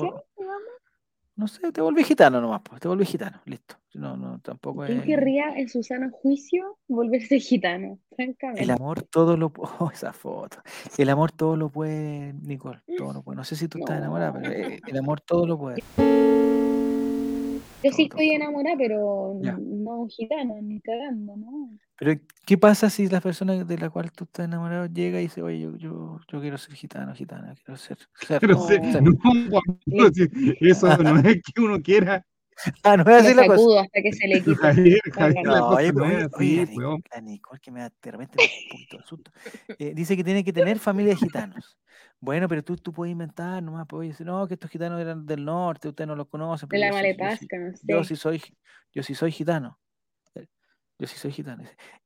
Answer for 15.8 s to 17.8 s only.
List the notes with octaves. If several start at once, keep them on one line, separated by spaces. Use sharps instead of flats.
A#3 C#4 A4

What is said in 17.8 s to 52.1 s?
Yo todo, sí estoy todo. enamorada, pero Ya. no un gitano, ni cagando, ¿no? Pero, ¿qué pasa si la persona de la cual tú estás enamorado llega y dice, oye, yo, yo, yo quiero ser gitano, gitana, quiero ser. ser- Pero sí, ser"? no, sí, eso no es que uno quiera. Ah, no es Lo así la cosa. sacudo hasta que se le quite. Javier, Javier, la No, cosa oye, no oye, es oye, así, la, weón. Nic- la Nicole que me da, de repente me da un poquito de susto. Eh, dice que tiene que tener familia de gitanos. Bueno, pero tú, tú puedes inventar nomás, puedes decir, no, que estos gitanos eran del norte, usted no los conoce. De pero la yo sí- yo sí- malepasca, no sé. Yo sí soy, yo sí soy gitano. Yo sí soy gitano.